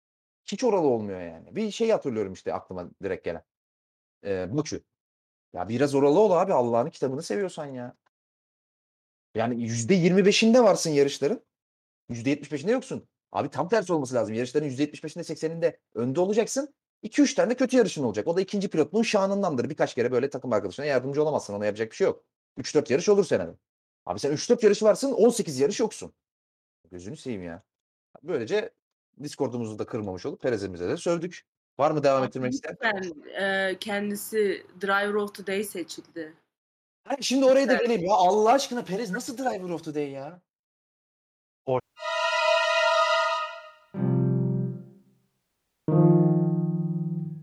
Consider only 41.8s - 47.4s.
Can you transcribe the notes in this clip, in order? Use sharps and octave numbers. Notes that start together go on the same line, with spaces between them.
D#5 E5 A#5 B5 D#6 F6
C3 F3 G3
D#3 F3